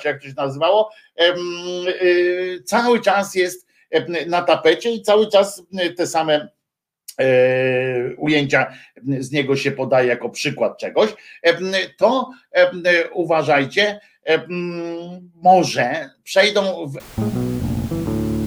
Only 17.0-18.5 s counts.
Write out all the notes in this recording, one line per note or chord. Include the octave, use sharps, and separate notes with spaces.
A2 G#3
B1 B2
F1 A#1
G1 E3
D2 A2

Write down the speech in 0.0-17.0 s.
czy jak to się nazywało, y, cały czas jest na tapecie i cały czas te same ujęcia z niego się podaje jako przykład czegoś, e, to e, uważajcie, może przejdą w